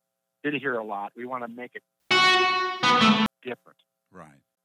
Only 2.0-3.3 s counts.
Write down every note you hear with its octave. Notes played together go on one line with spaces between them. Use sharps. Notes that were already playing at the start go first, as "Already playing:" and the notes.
F#4
B3
A3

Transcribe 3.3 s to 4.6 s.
different Right.